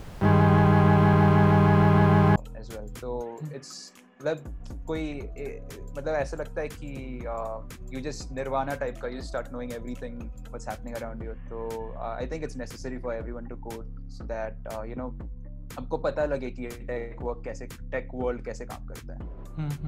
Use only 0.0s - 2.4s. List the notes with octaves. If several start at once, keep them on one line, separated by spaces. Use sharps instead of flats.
G2 D#3 G#3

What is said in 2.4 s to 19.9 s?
as well तो इट्स मतलब कोई मतलब ऐसा लगता है कि यू जस्ट निर्वाणा टाइप का you start knowing everything what's happening around you तो I think it's necessary for everyone to code so that you know हमको पता लगे कि टेक वर्क कैसे टेक वर्ल्ड कैसे काम करता है।